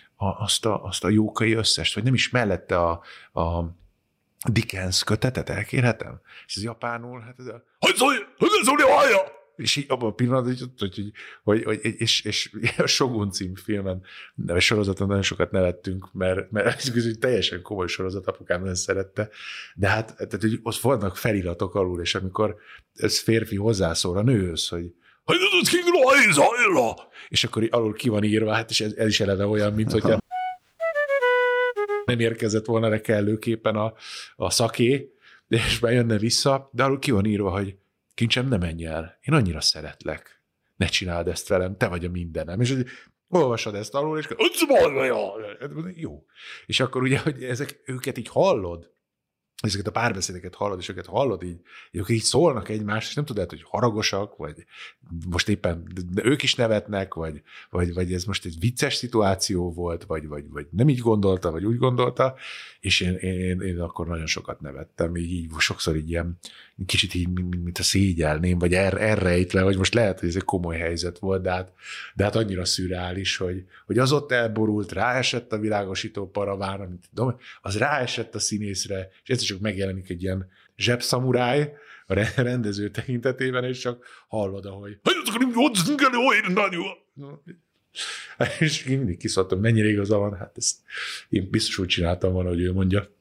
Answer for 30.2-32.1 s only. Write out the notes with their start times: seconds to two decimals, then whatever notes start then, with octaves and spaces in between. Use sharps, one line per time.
30.31 F#5
30.80 E5
30.94 D5
31.08 C#5
31.21 B4
31.76 G#4
31.88 G#4